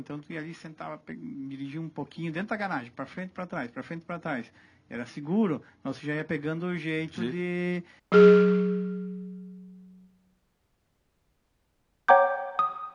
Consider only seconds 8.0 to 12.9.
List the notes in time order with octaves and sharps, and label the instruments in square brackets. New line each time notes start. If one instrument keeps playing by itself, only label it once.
[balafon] F#3 G#4
[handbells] C#5 F#5 G5 A#5 D6 G6
D#6